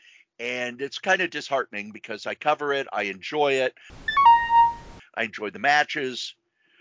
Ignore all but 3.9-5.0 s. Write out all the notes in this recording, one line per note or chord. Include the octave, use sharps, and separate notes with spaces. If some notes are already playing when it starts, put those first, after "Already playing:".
A6
C#6
A#5